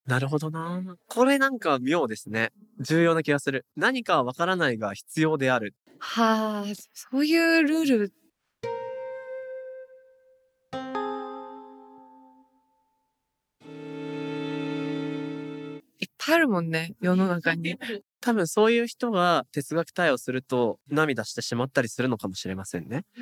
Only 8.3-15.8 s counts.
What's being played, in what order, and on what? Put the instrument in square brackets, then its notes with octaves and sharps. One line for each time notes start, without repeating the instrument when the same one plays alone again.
[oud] A#4 [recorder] C5
[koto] C4
[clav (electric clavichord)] G#4 [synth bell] A5
[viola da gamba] D#3 C#4 A4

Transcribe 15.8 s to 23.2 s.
いっぱいあるもんね、世の中に。多分そういう人が哲学対応すると涙してしまったりするのかもしれませんね。